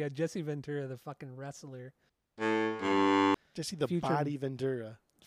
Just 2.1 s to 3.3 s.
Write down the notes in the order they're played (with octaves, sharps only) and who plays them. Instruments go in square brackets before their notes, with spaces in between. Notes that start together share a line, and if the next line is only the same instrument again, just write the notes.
[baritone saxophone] A2
G2